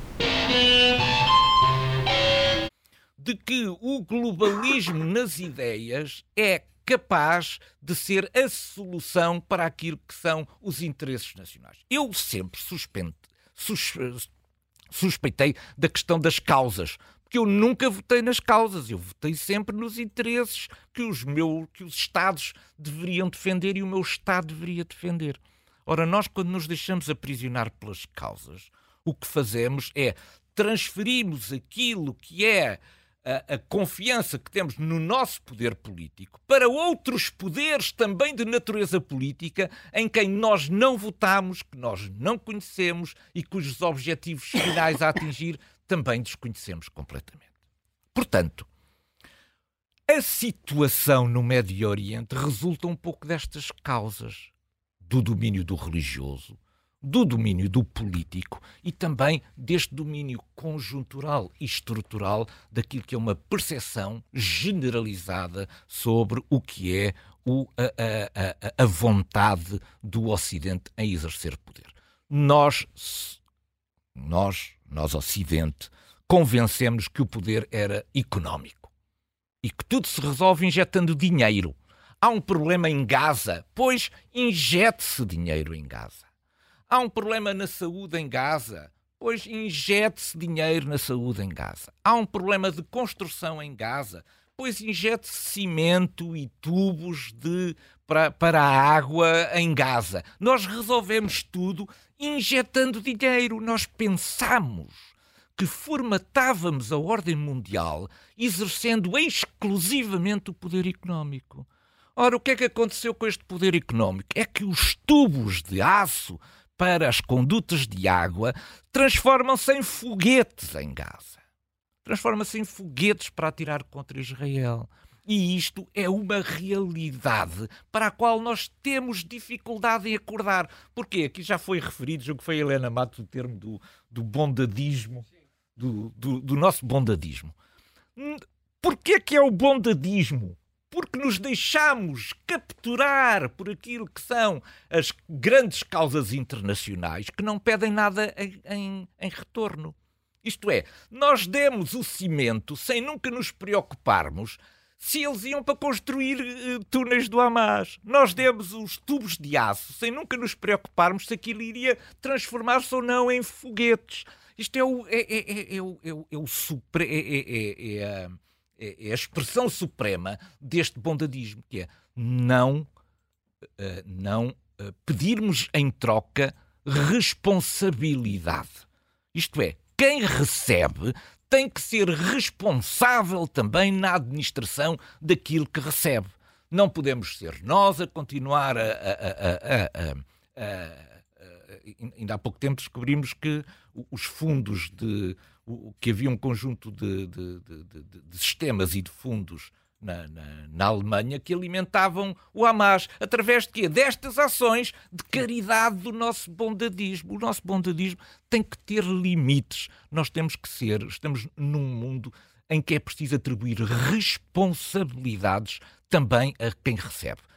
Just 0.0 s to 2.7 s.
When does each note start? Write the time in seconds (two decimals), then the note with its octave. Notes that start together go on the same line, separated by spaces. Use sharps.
0.21 C4 A#4
0.50 B3
0.98 C2 A5
1.27 C6
1.62 C3
2.07 C#5 G5